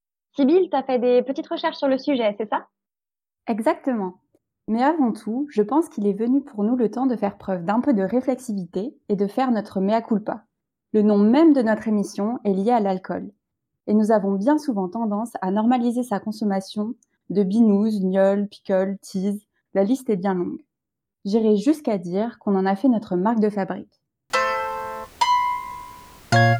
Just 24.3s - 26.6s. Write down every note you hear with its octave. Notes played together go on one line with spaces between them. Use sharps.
A3 C5
B5 C6
A#2 C#5 F5 G#6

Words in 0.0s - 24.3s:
Sibylle, t'as fait des petites recherches sur le sujet, c'est ça? Exactement. Mais avant tout, je pense qu'il est venu pour nous le temps de faire preuve d'un peu de réflexivité et de faire notre mea culpa. Le nom même de notre émission est lié à l'alcool. Et nous avons bien souvent tendance à normaliser sa consommation de binous, gnolls, picoles, teas, la liste est bien longue. J'irai jusqu'à dire qu'on en a fait notre marque de fabrique.